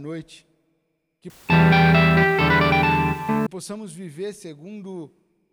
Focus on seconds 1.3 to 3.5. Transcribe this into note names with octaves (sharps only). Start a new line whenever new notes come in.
E2 E3 G3 A5
G5
E5
G4
E2 D3 G3 A4
B4
D5
G5
A5
D3 A3